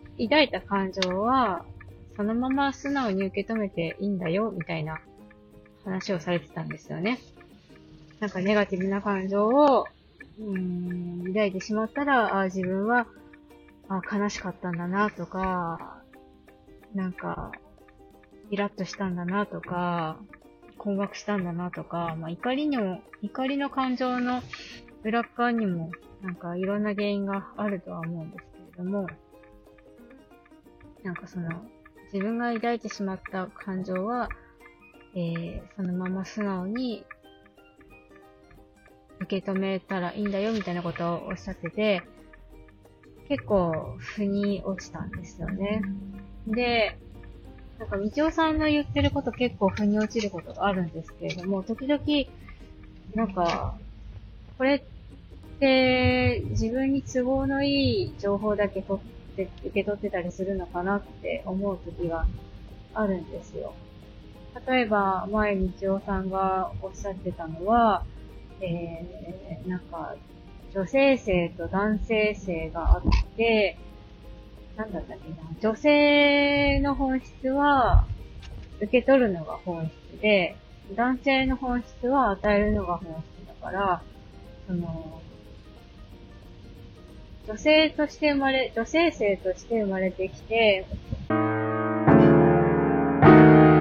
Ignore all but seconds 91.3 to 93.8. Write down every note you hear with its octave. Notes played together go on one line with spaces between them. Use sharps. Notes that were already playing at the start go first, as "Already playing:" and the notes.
Already playing: A2 A3 D#4
D#2 C#3 F3 A3 C#4
D#2 D#3 A3 D#4 F#4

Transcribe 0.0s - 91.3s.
抱いた感情は、そのまま素直に受け止めていいんだよ、みたいな話をされてたんですよね。なんかネガティブな感情を、うん、抱いてしまったら、あ自分はあ、悲しかったんだなとか、なんか、イラッとしたんだなとか、困惑したんだなとか、まあ、怒りにも、怒りの感情の裏側にも、なんかいろんな原因があるとは思うんですけれども、なんかその、自分が抱いてしまった感情は、えー、そのまま素直に受け止めたらいいんだよみたいなことをおっしゃってて、結構、腑に落ちたんですよね。で、なんか、みちおさんの言ってること結構腑に落ちることがあるんですけれども、時々、なんか、これって、自分に都合のいい情報だけ取って、受け取ってたりするのかなって思う時があるんですよ。例えば、前みちおさんがおっしゃってたのは、えー、なんか、女性性と男性性があって、なんだったっけな、女性の本質は受け取るのが本質で、男性の本質は与えるのが本質だから、その、女性として生まれ、女性性として生まれてきて、